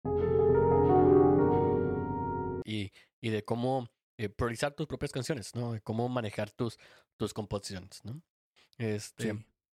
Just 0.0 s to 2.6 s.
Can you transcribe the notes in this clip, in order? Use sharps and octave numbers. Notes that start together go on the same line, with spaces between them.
F1 G#4
A4
C3
G#4
F1
A#4
D3 G#4
F#4
D3
G#4
G4
F3
G#4
G1 A#4
C#3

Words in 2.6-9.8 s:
y, y de cómo eh, priorizar tus propias canciones, ¿no? De cómo manejar tus, tus composiciones, ¿no? Este, sí.